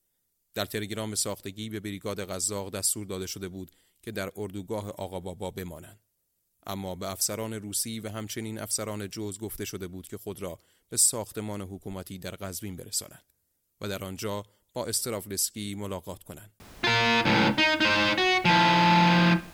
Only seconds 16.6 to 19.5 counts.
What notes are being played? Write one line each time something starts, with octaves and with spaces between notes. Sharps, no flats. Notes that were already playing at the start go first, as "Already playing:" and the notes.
F4 A#4
C#2 A2
D#4
D#4 C5
F#4
F3 E4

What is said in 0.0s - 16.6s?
در تلگرام ساختگی به بریگاد قزاق دستور داده شده بود که در اردوگاه آقا بابا بمانند. اما به افسران روسی و همچنین افسران جوز گفته شده بود که خود را به ساختمان حکومتی در قزوین برسانند و در آنجا با استرافلسکی ملاقات کنند.